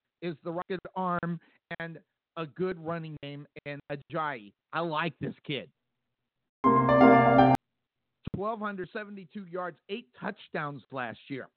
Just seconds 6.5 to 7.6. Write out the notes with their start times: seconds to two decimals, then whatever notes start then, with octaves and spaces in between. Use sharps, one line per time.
6.64 C3 A#3 C6
6.76 C6
6.89 D5
7.01 C3 A#3 F5
7.13 D5
7.26 F5
7.38 C3 G5